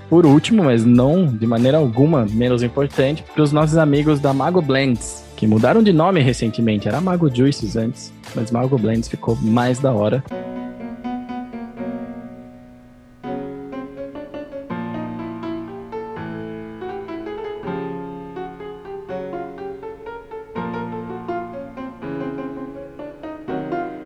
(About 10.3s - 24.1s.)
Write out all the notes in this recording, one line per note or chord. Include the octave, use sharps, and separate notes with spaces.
B2 F#3 B3
B3
A#3
B3
B3
A#3
B2 F#3 A#3
C#3 F#3 B3
C4
C#4
D4
D4
C#4
A#2 F3
D#4
E4
E4
G4
A4
A2 E3
F#4
G4
E4
G#4
A4
G#4
C#3 F3 G4
F#4
G#4
G4
C#3 F#3 F#4
F4
G4
A4
A#4
A4
A#2 F3 A#4
A#4
A4
F#4
F4
C#4
C4
C#3 E3
C4
C4
C4
C#4
D4
D#4
C3 D#3 F#3 F#4
F4